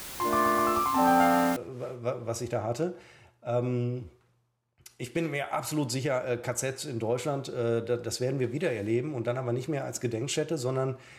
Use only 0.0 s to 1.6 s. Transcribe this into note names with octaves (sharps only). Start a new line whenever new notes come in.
A#2 A3 D4 F4 C6
D6
D6
D6
E6
D6
C6
D3 F3 C4 A5
G5
F5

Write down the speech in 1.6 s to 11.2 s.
wa- was ich da hatte. Ähm, ich bin mir absolut sicher, äh, KZ in Deutschland, äh, da, das werden wir wieder erleben und dann aber nicht mehr als Gedenkstätte, sondern